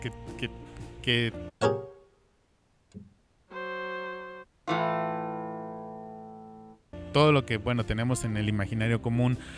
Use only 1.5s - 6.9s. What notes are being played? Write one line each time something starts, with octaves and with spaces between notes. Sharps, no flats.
G4 G#4 A#4 C#5 F#5
F#3 C5
A2 E3 F4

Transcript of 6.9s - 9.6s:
todo lo que, bueno, tenemos en el imaginario común